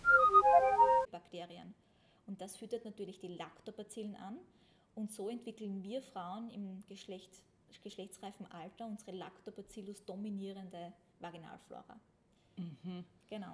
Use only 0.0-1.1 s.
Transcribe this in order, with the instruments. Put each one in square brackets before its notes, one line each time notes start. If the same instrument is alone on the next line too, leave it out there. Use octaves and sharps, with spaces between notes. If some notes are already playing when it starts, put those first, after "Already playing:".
[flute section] C5 F6
D#6
G4
D#6
C5 G#5
F5
G#4 G5
C5 A#5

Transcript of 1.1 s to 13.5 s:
Bakterien. Und das füttert natürlich die Lactobacillen an. Und so entwickeln wir Frauen im Geschlecht, geschlechtsreifen Alter unsere Lactobacillus dominierende Vaginalflora. Genau,